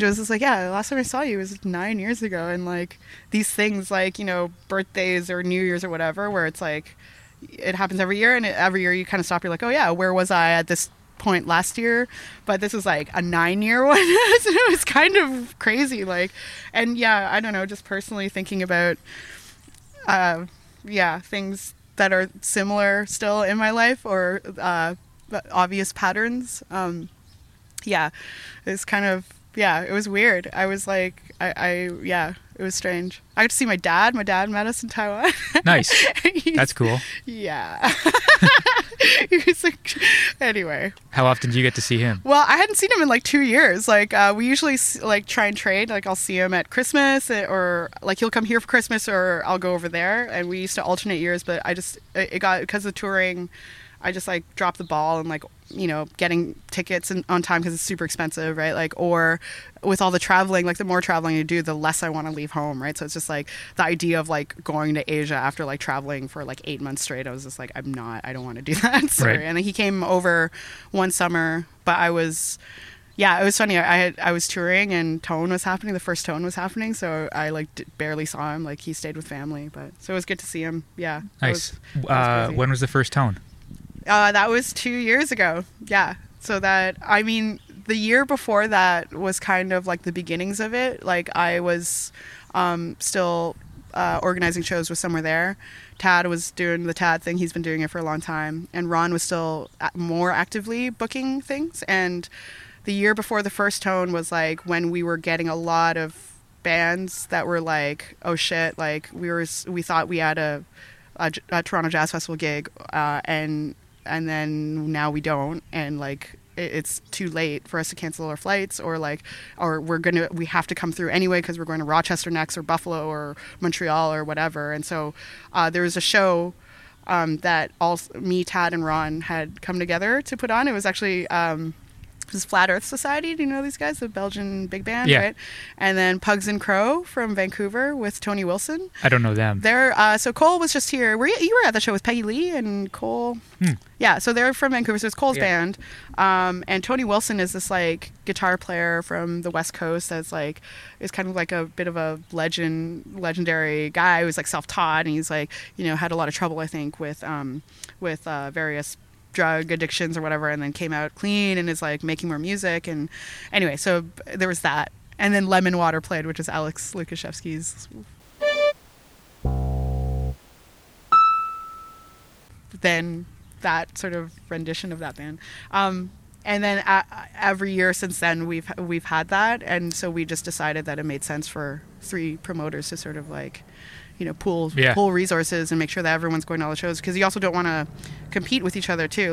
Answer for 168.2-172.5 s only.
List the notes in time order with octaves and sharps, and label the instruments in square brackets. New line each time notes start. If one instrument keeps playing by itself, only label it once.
[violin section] D5
[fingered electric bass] C2
[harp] E6